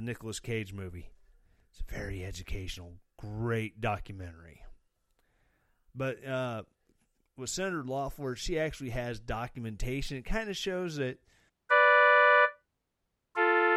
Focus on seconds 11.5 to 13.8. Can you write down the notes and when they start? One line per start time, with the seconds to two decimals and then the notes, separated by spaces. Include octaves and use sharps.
11.70 B4 D5
13.36 F4 A4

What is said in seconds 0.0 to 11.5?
Nicolas Cage movie. It's a very educational, great documentary. But uh, with Senator Loeffler, she actually has documentation. It kind of shows that